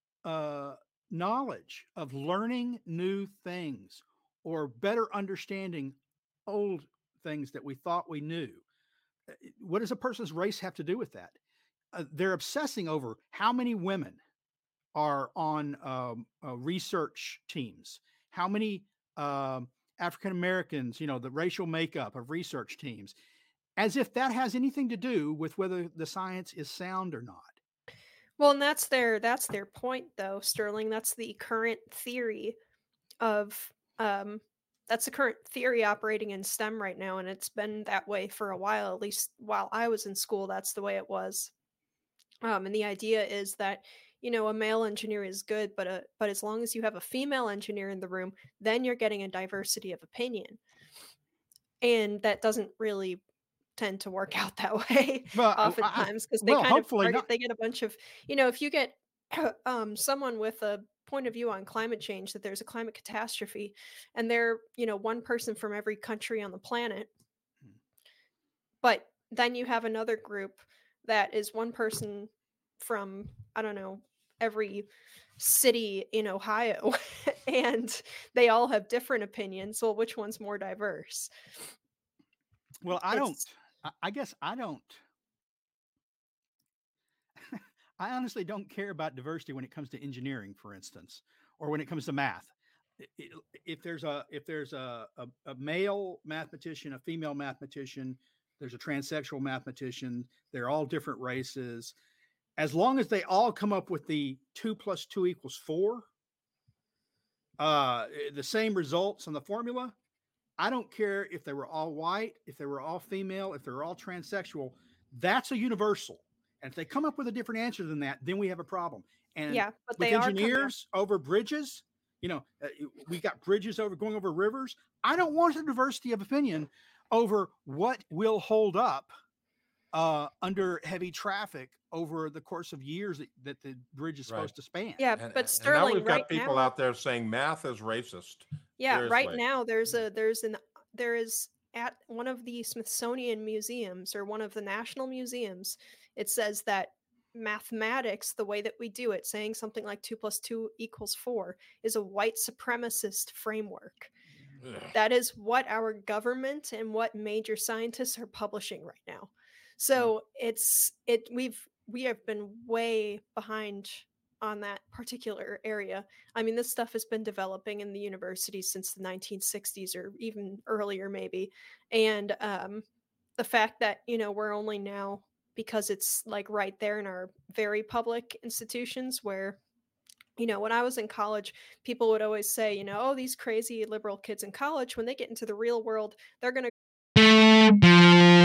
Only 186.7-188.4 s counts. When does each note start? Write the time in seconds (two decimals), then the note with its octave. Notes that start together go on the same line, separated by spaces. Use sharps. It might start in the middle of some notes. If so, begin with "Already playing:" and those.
187.17 A3
187.83 F3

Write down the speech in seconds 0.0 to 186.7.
uh, knowledge of learning new things or better understanding old things that we thought we knew? Uh, what does a person's race have to do with that? Uh, they're obsessing over how many women are on um, uh, research teams, how many um, African Americans, you know, the racial makeup of research teams, as if that has anything to do with whether the science is sound or not. Well, and that's their that's their point, though, Sterling. That's the current theory of um, that's the current theory operating in STEM right now, and it's been that way for a while. At least while I was in school, that's the way it was. Um, and the idea is that you know a male engineer is good, but a, but as long as you have a female engineer in the room, then you're getting a diversity of opinion, and that doesn't really tend to work out that way Well, oftentimes because they well, kind of target, not. they get a bunch of you know if you get um, someone with a point of view on climate change that there's a climate catastrophe and they're you know one person from every country on the planet Hmm. but then you have another group that is one person from i don't know every city in ohio and they all have different opinions well which one's more diverse Well, I don't. I- I guess I don't. I honestly don't care about diversity when it comes to engineering, for instance, or when it comes to math. If there's a if there's a, a, a male mathematician, a female mathematician, there's a transsexual mathematician. They're all different races. As long as they all come up with the two plus two equals four, uh, the same results on the formula, I don't care if they were all white, if they were all female, if they're all transsexual. That's a universal. And if they come up with a different answer than that, then we have a problem. And yeah but with they are engineers over bridges, you know, uh, we got bridges over going over rivers. I don't want a diversity of opinion over what will hold up uh, under heavy traffic over the course of years that, that the bridge is Right. supposed to span. yeah And, but and sterling now we've right got people now, out there saying math is racist. Yeah, right now there's a there's an there is at one of the Smithsonian museums or one of the national museums, it says that mathematics, the way that we do it, saying something like two plus two equals four, is a white supremacist framework. Ugh. That is what our government and what major scientists are publishing right now. So hmm. it's it we've we have been way behind on that particular area. I mean, this stuff has been developing in the university since the 1960s or even earlier, maybe. And um, the fact that, you know, we're only now, because it's like right there in our very public institutions where, you know, when I was in college, people would always say, you know, oh, these crazy liberal kids in college, when they get into the real world, they're going to